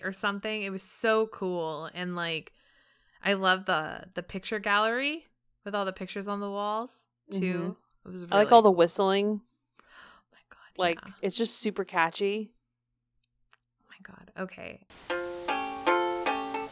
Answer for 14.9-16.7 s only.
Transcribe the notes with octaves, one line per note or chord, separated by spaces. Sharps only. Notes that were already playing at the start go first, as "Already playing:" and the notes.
F3
A3 C#4 G4
F3 F4 A4
A3 C#4 G4
A4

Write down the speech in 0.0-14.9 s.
or something it was so cool and like i love the the picture gallery with all the pictures on the walls too mm-hmm. it was really, I like all the whistling. oh my god Like yeah. it's just super catchy. oh my god okay